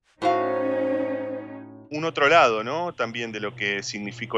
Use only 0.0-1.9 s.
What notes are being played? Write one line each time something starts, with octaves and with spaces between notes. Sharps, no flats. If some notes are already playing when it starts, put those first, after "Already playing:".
A2 C#4 D#4 F#4 C5 F5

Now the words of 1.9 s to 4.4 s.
un, otro lado, ¿no? También de lo que significó